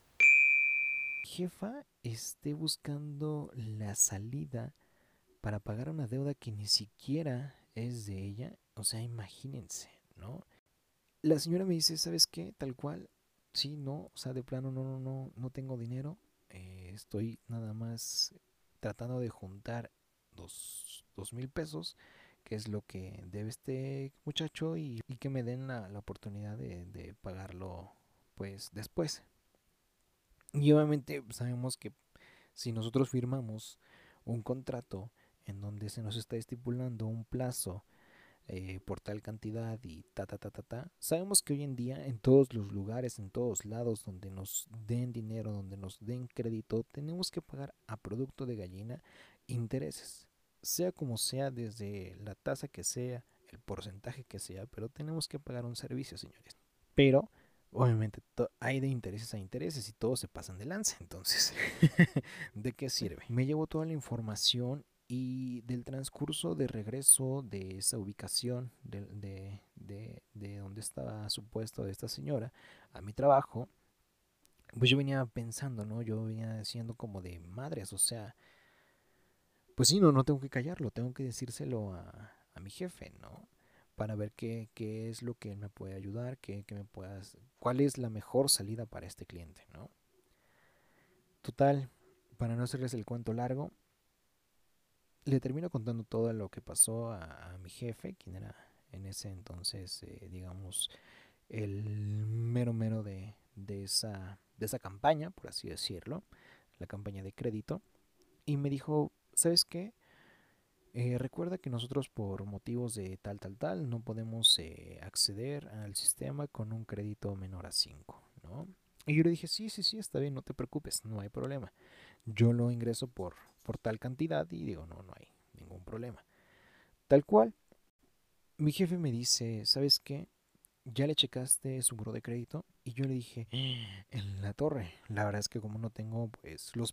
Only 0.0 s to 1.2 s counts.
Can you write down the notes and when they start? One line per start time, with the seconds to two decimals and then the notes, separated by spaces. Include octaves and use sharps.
0.20 D7 D#7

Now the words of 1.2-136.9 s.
jefa esté buscando la salida para pagar una deuda que ni siquiera es de ella. O sea, imagínense, ¿no? La señora me dice, ¿sabes qué? Tal cual, sí, no, o sea, de plano no, no, no, no tengo dinero. eh, estoy nada más tratando de juntar dos, dos mil pesos, que es lo que debe este muchacho, y, que me den la, la oportunidad de, de pagarlo, pues, después. Y obviamente sabemos que si nosotros firmamos un contrato en donde se nos está estipulando un plazo eh, por tal cantidad y ta ta ta ta ta, sabemos que hoy en día en todos los lugares, en todos lados donde nos den dinero, donde nos den crédito, tenemos que pagar a producto de gallina intereses, sea como sea, desde la tasa que sea, el porcentaje que sea, pero tenemos que pagar un servicio, señores. Pero obviamente hay de intereses a intereses y todos se pasan de lanza. Entonces, ¿de qué sirve? Me llevo toda la información y del transcurso de regreso de esa ubicación de, de, de, de donde estaba supuesto esta señora a mi trabajo, pues yo venía pensando, ¿no? Yo venía diciendo como de madres, o sea, pues sí, no, no tengo que callarlo, tengo que decírselo a, a mi jefe, ¿no? Para ver qué, qué es lo que él me puede ayudar, qué, qué me puedas, cuál es la mejor salida para este cliente, ¿no? Total, para no hacerles el cuento largo, le termino contando todo lo que pasó a, mi jefe, quien era en ese entonces, eh, digamos, el mero mero de, de, esa, de esa campaña, por así decirlo, la campaña de crédito, y me dijo, ¿sabes qué? Eh, recuerda que nosotros por motivos de tal, tal, tal, no podemos eh, acceder al sistema con un crédito menor a 5, ¿no? Y yo le dije, sí, sí, sí, está bien, no te preocupes, no hay problema. Yo lo ingreso por, por tal cantidad y digo, no, no hay ningún problema. Tal cual, mi jefe me dice, ¿sabes qué? ¿Ya le checaste su buro de crédito? Y yo le dije, en la torre. La verdad es que como no tengo pues los